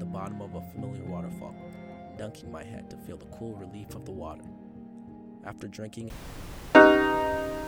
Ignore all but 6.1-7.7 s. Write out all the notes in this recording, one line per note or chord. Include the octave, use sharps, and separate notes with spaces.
C#4 D#4 G4 B4